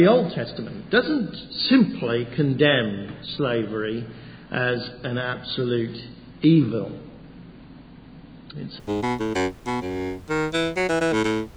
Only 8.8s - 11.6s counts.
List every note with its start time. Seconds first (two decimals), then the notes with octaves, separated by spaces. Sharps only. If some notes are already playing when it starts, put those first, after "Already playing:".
8.87 G#2
9.03 B2
9.20 A2
9.35 F#2
9.66 B2
9.82 F#2
10.30 D#3
10.53 E3
10.76 F#3
10.89 E3
11.01 E3
11.12 A2
11.24 A2